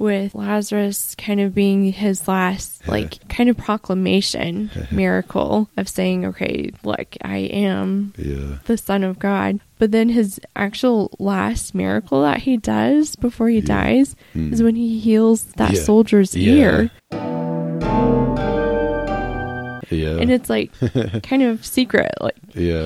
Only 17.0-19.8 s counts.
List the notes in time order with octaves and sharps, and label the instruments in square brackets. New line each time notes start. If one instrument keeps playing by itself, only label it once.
[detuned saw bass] E3 [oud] B3 [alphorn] D4
[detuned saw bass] F1 [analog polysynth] C3 B3 [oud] D#3 G#3 A3 [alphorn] D4
[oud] D#3 G#3 [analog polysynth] D6 G6
[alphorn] B2 [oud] G4